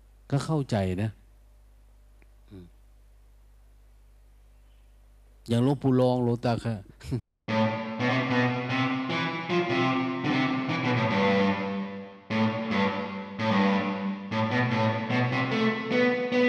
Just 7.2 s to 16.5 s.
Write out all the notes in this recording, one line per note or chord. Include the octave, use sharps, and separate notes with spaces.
A2
B2
C3
B2
C3
E3
F3
C3
D3
C3
E3
B2
A2
G2
A2
G2
A2
G2
A2
B2
A2
B2
C3
A3
B3
B3